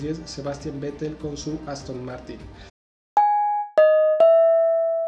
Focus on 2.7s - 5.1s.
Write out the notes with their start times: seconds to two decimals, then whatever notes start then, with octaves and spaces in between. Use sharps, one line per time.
3.17 G#5
3.78 D#5
4.20 E5